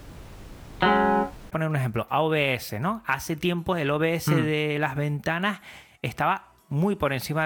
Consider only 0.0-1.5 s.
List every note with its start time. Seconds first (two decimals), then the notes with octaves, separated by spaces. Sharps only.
0.82 F#3
0.85 G#3
0.88 C#4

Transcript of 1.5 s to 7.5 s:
poner un ejemplo, OBS, ¿no? Hace tiempo el OBS Mm. de las ventanas estaba muy por encima